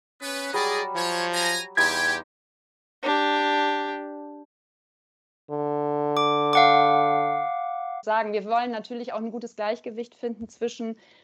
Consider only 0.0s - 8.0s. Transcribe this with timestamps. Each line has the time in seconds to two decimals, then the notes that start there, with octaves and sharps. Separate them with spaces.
0.21 B3 C#4 B4
0.53 F#3 G3 G#4 D5 D#5
0.96 F3 C#5
1.33 G#5 A#5
1.77 E2 G3 D#4 G4 C6 G#6
3.03 D4 G4
5.51 D3
6.17 D6
6.53 F5 F#5 D6